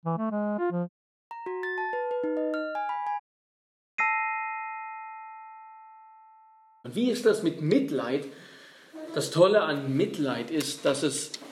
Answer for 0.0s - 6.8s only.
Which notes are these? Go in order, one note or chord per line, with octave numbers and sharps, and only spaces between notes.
E3
A3
G#3
F4
F3
A#5
F#4
A6
A5
B4
B4
D#4
D#5
F6
G#5
B5
G#5
A5 E6 A#6 C7 D#7